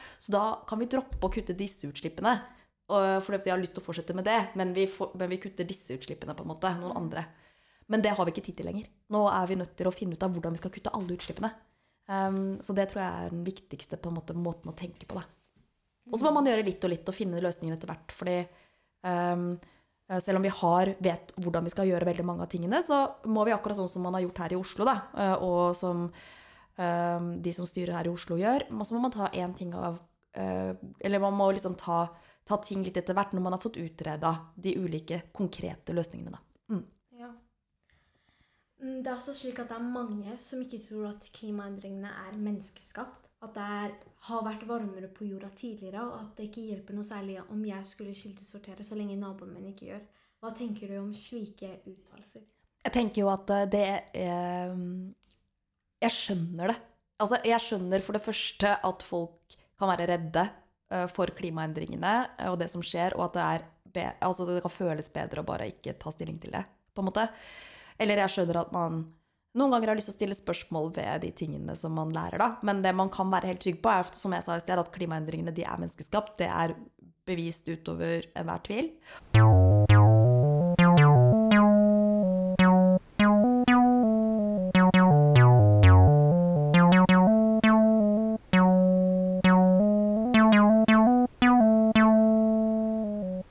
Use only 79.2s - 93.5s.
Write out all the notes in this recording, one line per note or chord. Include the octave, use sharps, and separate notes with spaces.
A2
F#2
G#2
G#2
A2
B2
D3
F3
F3
D3
B2
A3
G#3
F#3
F#3
G#3
B3
B3
A3
G#3
F#3
F#3
F#3
D3
B2
G#2
F#2
D3
F3
D3
F3
F#3
F#3
A3
A3
G#3
A3
F#3
F#3
G#3
A3
B3
A3
G#3
A3
A3
B3
B3
A3
A3
G#3
F#3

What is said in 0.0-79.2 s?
Så da kan vi droppe å kutte disse utslippene. Og- Fordi vi har lyst til å fortsette med det, men vi, får, men vi kutter disse utslippene, på en måte. Noen andre. Men det har vi ikke tid til lenger. Nå er vi nødt til å finne ut av hvordan vi skal kutte alle utslippene. Um, så det tror jeg er den viktigste på en måte, måten å tenke på. Og så må man gjøre litt og litt og finne løsninger etter hvert. fordi um, selv om vi har, vet hvordan vi skal gjøre veldig mange av tingene, så må vi akkurat sånn som man har gjort her i Oslo, da, eh, og som um, de som styrer her i Oslo gjør, så må man ta én ting av uh, Eller man må liksom ta, ta ting litt etter hvert når man har fått utreda de ulike konkrete løsningene, da. Mm, Det er også slik at det er mange som ikke tror at klimaendringene er menneskeskapt. At det er, har vært varmere på jorda tidligere, og at det ikke hjelper noe særlig om jeg skulle kildesortere så lenge naboen min ikke gjør. Hva tenker du om slike uttalelser? Jeg tenker jo at eh, det eh, Jeg skjønner det. Altså, jeg skjønner for det første at folk kan være redde eh, for klimaendringene eh, og det som skjer, og at det, er altså, det kan føles bedre å bare ikke ta stilling til det, på en måte. Eller jeg skjønner at man noen ganger har lyst til å stille spørsmål ved de tingene som man lærer, da. Men det man kan være helt trygg på, er som jeg sa i sted, at klimaendringene de er menneskeskapt. Det er bevist utover enhver tvil.